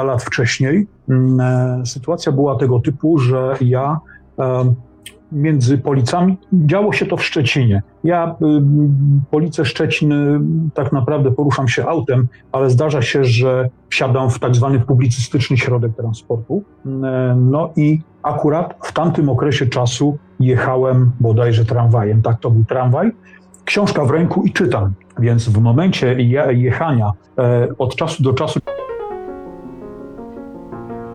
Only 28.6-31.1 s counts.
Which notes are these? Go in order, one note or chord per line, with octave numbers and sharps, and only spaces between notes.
C#5
C5
A#4
G#4
G#3 F#4
C#4
F3
C3
G#3
C#4
A#3
C#4
F3
A#2
A#3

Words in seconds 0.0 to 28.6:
lat wcześniej, mm, e, sytuacja była tego typu, że ja e, między policami, działo się to w Szczecinie. Ja y, policję Szczecin y, tak naprawdę poruszam się autem, ale zdarza się, że wsiadam w tak zwany publicystyczny środek transportu. E, no i akurat w tamtym okresie czasu jechałem bodajże tramwajem, tak to był tramwaj książka w ręku i czytam. Więc w momencie jechania e, od czasu do czasu